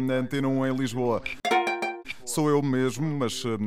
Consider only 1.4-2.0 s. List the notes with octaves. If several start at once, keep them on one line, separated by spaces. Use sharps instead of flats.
F5
F4 A#4 F#5
G5
G5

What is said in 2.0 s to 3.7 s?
sou eu mesmo, mas